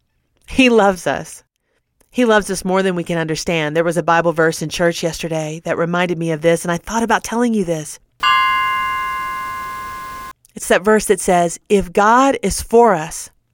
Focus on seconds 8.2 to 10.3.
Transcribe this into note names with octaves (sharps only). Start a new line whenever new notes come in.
C6 D6 F#6 G#6 C7 F7